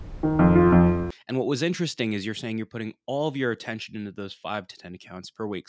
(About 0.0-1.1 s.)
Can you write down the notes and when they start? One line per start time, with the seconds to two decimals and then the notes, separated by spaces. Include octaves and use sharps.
0.23 D#3
0.39 F2
0.55 F4
0.72 F2